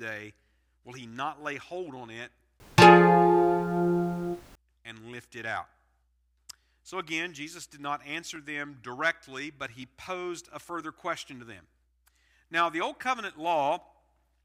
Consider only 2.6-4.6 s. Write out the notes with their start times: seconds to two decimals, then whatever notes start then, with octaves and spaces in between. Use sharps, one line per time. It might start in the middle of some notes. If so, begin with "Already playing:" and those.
2.78 F3 G#4